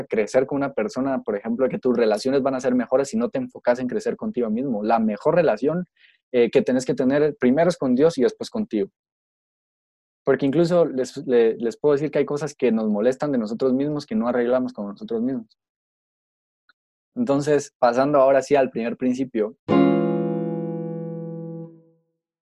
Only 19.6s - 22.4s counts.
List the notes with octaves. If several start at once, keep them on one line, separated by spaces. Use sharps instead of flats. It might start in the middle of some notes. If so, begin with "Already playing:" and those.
E3 G#3 C#4 F4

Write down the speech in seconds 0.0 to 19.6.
crecer con una persona, por ejemplo, de que tus relaciones van a ser mejores si no te enfocas en crecer contigo mismo. La mejor relación eh, que tenés que tener primero es con Dios y después contigo. Porque incluso les, les, puedo decir que hay cosas que nos molestan de nosotros mismos que no arreglamos con nosotros mismos. Entonces, pasando ahora sí al primer principio